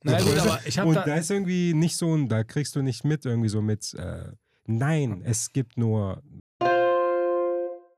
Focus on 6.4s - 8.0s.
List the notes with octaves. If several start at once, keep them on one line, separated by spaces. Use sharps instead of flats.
F4 C5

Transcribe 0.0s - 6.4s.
Na gut, aber ich und da, da ist irgendwie nicht so ein, da kriegst du nicht mit, irgendwie so mit, äh, nein, es gibt nur